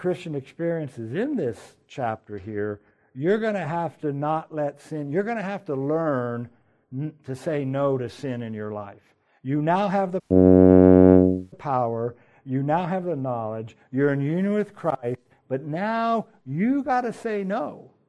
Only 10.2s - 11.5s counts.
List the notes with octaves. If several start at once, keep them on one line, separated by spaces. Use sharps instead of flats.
F#2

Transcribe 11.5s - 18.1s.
power, you now have the knowledge, you're in union with Christ, but now you got to say no.